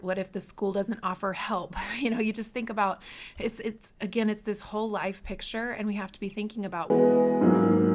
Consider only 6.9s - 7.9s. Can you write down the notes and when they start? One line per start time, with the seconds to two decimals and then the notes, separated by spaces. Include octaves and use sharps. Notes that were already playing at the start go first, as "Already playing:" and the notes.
Already playing: E3 G#3 B3 F#4
7.41 G#2 F#3 A#3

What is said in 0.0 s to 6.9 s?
What if the school doesn't offer help? you know, you just think about it's it's again it's this whole life picture and we have to be thinking about